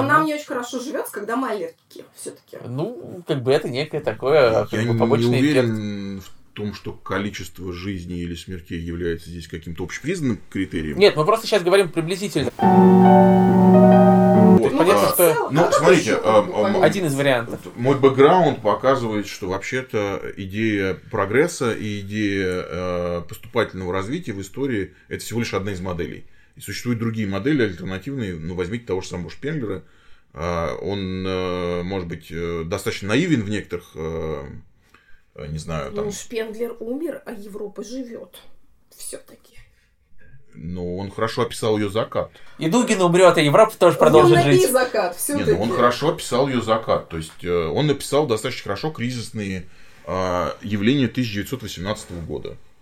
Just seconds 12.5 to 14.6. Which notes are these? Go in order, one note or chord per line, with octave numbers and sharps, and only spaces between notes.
G5
A#2 F#3 F#5 A5
G5
D5 F#5
A#2 F#3
D#5
F#5
D#5 G5
A2 F#3